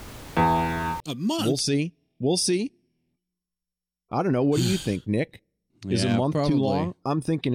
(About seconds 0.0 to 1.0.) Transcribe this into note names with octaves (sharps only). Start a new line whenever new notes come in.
E2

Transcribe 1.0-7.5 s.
A month. We'll see. We'll see. I don't know. What do you think, Nick? Is Yeah, a month probably. too long? I'm thinking